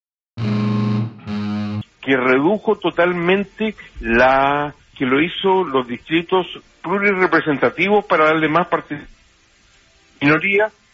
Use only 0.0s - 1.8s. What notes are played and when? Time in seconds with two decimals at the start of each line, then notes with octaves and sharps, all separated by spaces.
0.38 A#2 G#3
1.27 G#2